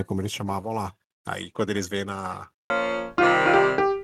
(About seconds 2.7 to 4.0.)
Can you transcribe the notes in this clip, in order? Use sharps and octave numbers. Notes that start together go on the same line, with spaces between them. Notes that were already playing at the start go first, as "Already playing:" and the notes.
Already playing: F3 A#3 C#4 F4
C3 D#3 G3 F4
F4
G4
G4